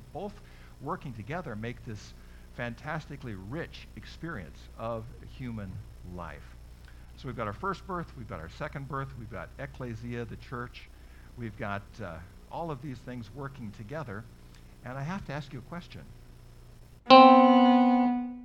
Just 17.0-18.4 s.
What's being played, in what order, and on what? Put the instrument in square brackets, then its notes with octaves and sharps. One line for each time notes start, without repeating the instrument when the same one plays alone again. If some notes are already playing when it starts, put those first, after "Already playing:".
[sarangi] B3 [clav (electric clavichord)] C4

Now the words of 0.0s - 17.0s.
Both working together make this fantastically rich experience of human life. So we've got our first birth, we've got our second birth, we've got ecclesia, the church, we've got uh, all of these things working together. And I have to ask you a question.